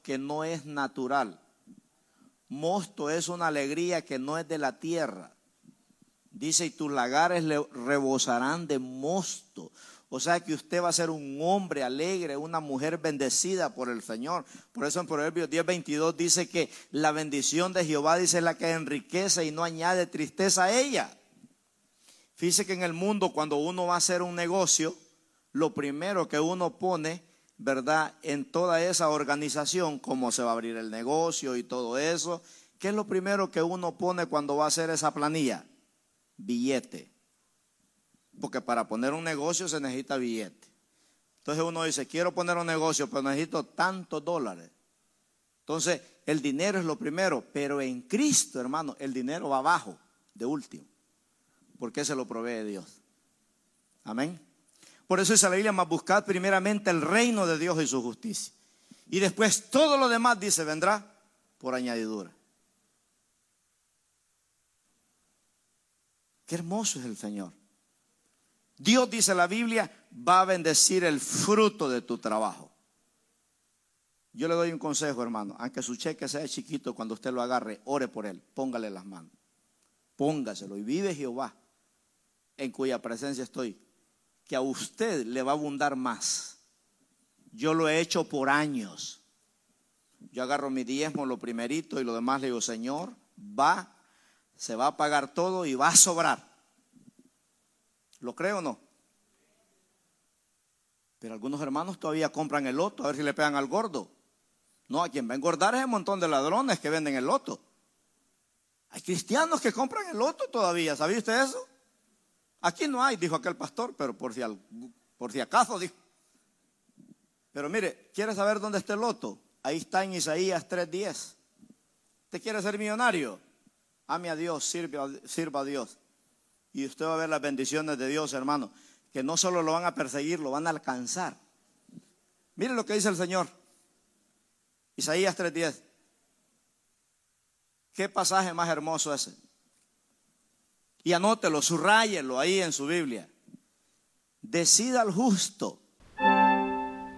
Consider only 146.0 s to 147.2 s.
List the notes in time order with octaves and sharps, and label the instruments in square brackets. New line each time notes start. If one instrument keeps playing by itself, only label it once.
[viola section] G3 C4 A5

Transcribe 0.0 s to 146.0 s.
que no es natural. Mosto es una alegría que no es de la tierra. Dice, y tus lagares le rebosarán de mosto. O sea que usted va a ser un hombre alegre, una mujer bendecida por el Señor. Por eso en Proverbios 10, 22 dice que la bendición de Jehová dice la que enriquece y no añade tristeza a ella. Fíjese que en el mundo cuando uno va a hacer un negocio, lo primero que uno pone, ¿verdad? En toda esa organización, cómo se va a abrir el negocio y todo eso, ¿qué es lo primero que uno pone cuando va a hacer esa planilla? Billete. Porque para poner un negocio se necesita billete. Entonces uno dice, quiero poner un negocio, pero necesito tantos dólares. Entonces, el dinero es lo primero, pero en Cristo, hermano, el dinero va abajo, de último porque se lo provee Dios. Amén. Por eso dice la Biblia, más buscad primeramente el reino de Dios y su justicia. Y después todo lo demás, dice, vendrá por añadidura. Qué hermoso es el Señor. Dios, dice la Biblia, va a bendecir el fruto de tu trabajo. Yo le doy un consejo, hermano. Aunque su cheque sea chiquito, cuando usted lo agarre, ore por él. Póngale las manos. Póngaselo. Y vive Jehová en cuya presencia estoy, que a usted le va a abundar más. Yo lo he hecho por años. Yo agarro mi diezmo, lo primerito, y lo demás le digo, Señor, va, se va a pagar todo y va a sobrar. ¿Lo creo o no? Pero algunos hermanos todavía compran el loto a ver si le pegan al gordo. No, a quien va a engordar es un montón de ladrones que venden el loto. Hay cristianos que compran el loto todavía, ¿sabía usted eso? Aquí no hay, dijo aquel pastor, pero por si, por si acaso dijo. Pero mire, ¿quiere saber dónde está el loto? Ahí está en Isaías 3:10. ¿Usted quiere ser millonario? Ame a Dios, sirva, sirva a Dios. Y usted va a ver las bendiciones de Dios, hermano, que no solo lo van a perseguir, lo van a alcanzar. Mire lo que dice el Señor. Isaías 3:10. ¿Qué pasaje más hermoso ese? Y anótelo, subrayelo ahí en su Biblia. Decida al justo,